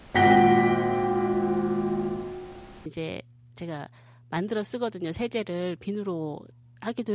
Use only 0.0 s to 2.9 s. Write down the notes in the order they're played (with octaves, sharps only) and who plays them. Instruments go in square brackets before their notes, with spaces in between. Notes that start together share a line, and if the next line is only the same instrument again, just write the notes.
[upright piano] G#1 A#2 F#5 G5 B6 G7